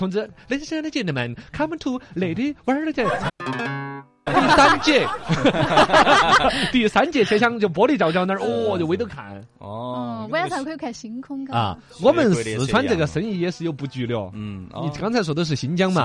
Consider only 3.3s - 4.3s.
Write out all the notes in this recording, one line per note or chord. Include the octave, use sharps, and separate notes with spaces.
F3
C3
B2
A#3
C#3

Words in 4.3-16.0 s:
三节，第三节车厢就玻璃罩罩那儿，哦，就围着看哦嗯，，晚上可以看星空看啊。我们四川这个生意也是有布局的哦。嗯，哦你刚才说的是新疆嘛？